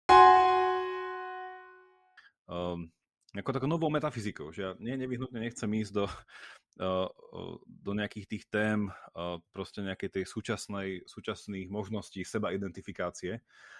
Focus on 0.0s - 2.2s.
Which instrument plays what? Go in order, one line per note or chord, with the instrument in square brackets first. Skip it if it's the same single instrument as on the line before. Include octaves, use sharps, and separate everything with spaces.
[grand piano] F#4 G#5 C6